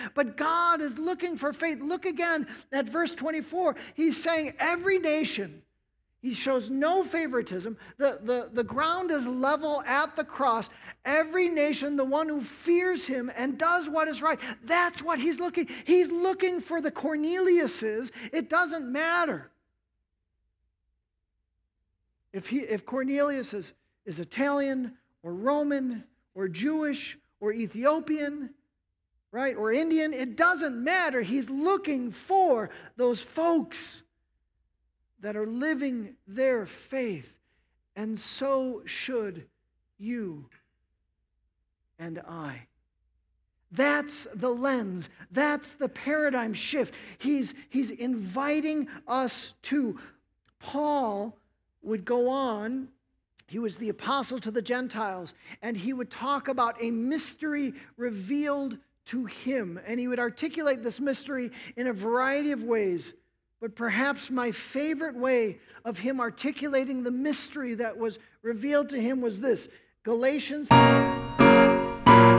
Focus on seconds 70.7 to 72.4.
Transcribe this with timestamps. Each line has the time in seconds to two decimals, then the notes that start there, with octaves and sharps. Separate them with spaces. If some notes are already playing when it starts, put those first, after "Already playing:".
70.71 B2 A#3 C#4 A#5
71.39 C#3 F#3 A#3
72.06 A#2 F#3 A#3 B5